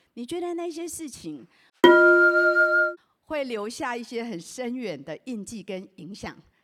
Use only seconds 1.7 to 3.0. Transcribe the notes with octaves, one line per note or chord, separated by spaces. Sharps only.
F4 D#5 F6